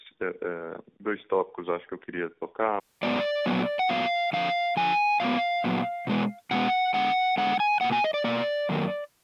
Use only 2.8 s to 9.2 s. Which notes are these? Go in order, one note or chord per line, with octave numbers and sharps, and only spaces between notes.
G#2 F#3 B3 D5
A#2 F#3 B3
F#5
A#2 F#3 B3 F5
F2 D3 F3 F5
F2 D3 F3 G#5
A#2 F#3 B3 F5
A#2 F#3 B3
B2 G#3 B3
B2 G#3 B3 F#5
D3 G#3 B3 F#5
D3 G#3 B3 F#5
G#5
B2 A#3 F#5
G#5
D#5
D5
B2 A#3 D5
F#2 D#3 A#3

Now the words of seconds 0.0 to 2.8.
é, dois tópicos acho que eu queria tocar.